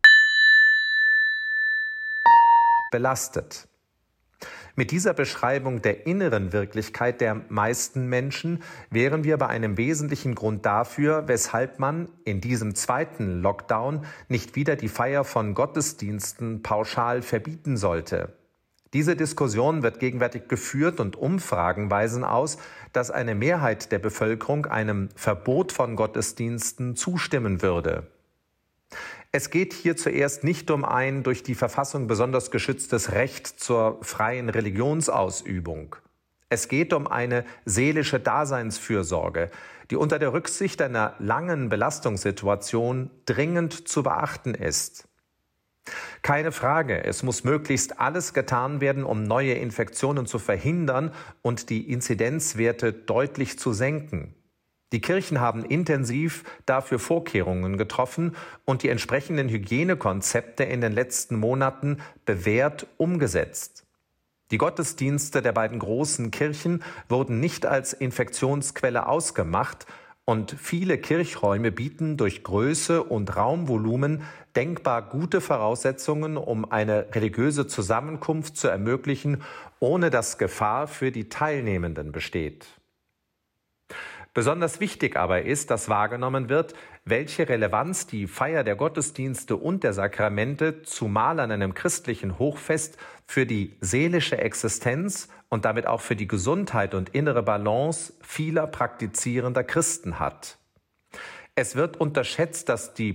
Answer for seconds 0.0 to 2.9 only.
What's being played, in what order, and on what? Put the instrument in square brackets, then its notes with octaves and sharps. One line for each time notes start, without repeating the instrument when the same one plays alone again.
[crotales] A6
[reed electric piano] A#5